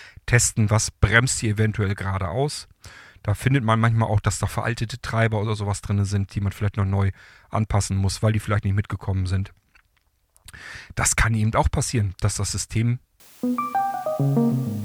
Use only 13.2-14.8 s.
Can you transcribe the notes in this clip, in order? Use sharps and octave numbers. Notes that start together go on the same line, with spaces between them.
B3
D6
G5
F#5
D#5
C#3
A#3
C3
G#2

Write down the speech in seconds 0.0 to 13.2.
testen, was bremst hier eventuell gerade aus. Da findet man manchmal auch, dass da veraltete Treiber oder sowas drin sind, die man vielleicht noch neu anpassen muss, weil die vielleicht nicht mitgekommen sind. Das kann eben auch passieren, dass das System